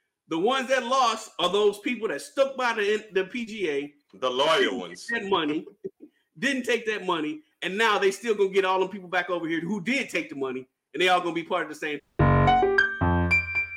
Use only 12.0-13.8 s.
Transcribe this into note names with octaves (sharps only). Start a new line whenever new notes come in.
F#1
F#5
G4
G6
F2
D7
D7